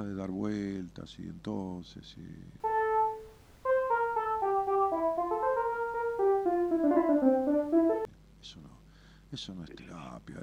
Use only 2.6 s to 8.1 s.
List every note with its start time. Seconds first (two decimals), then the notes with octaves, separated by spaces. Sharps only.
2.64 A4
3.65 C5
3.90 A#4
4.16 A4
4.42 G4
4.67 G4
4.92 E4
5.17 F4
5.31 A4
5.43 C5
5.56 A#4
5.69 A#4
5.94 A#4
6.19 G4
6.45 F4
6.71 E4
6.83 D4
6.91 F4
6.96 E4
7.09 D4
7.22 C4
7.47 D4
7.72 E4
7.89 A4